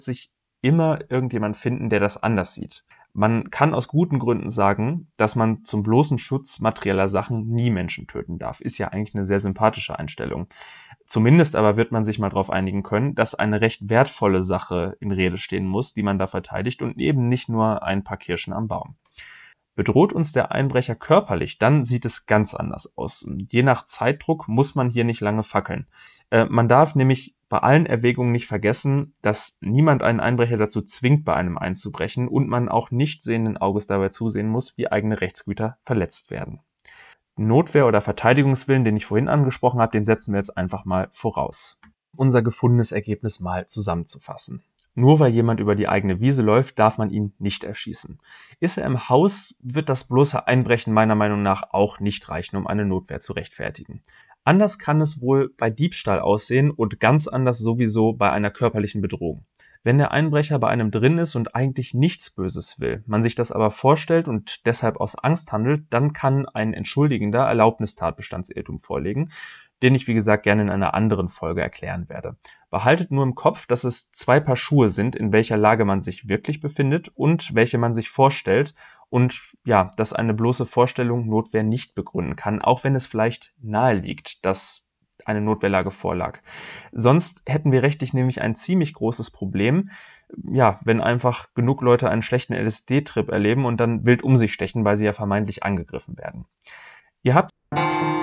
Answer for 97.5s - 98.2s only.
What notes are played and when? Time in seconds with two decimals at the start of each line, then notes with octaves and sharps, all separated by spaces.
97.72 D3
97.76 D#3 F3
98.01 D#3